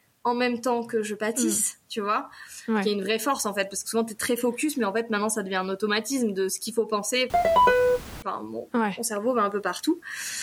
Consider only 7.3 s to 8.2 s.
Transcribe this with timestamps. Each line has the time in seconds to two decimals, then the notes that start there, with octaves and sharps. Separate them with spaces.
7.34 F5
7.45 E5
7.56 B5
7.67 B4